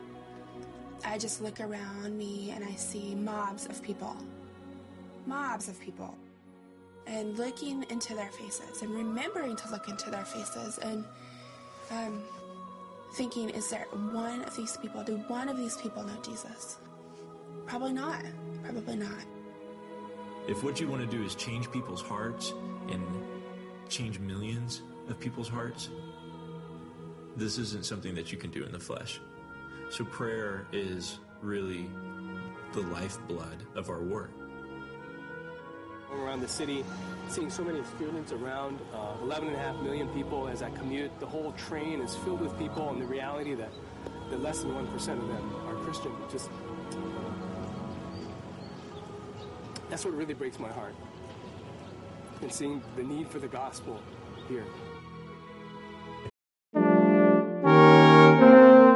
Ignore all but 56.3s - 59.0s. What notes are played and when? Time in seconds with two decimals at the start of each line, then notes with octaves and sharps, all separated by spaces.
56.75 F3 G3 A3 D4
57.64 D#3 A#3 C#4 G4 A#4 C#5
58.39 A#3 C4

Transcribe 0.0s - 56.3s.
I just look around me and I see mobs of people. Mobs of people. And looking into their faces and remembering to look into their faces and um, thinking, is there one of these people? Do one of these people know Jesus? Probably not. Probably not. If what you want to do is change people's hearts and change millions of people's hearts, this isn't something that you can do in the flesh. So prayer is really the lifeblood of our work. Around the city, seeing so many students around, uh, 11.5 million people as I commute. The whole train is filled with people, and the reality that, that less than 1% of them are Christian. Just That's what really breaks my heart. And seeing the need for the gospel here. The